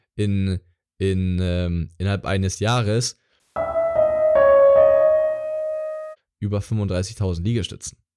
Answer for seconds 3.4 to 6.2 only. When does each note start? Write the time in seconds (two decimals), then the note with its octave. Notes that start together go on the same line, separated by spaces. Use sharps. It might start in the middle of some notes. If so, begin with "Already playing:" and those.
3.56 E5
3.95 D#5
4.35 C#5
4.76 D#5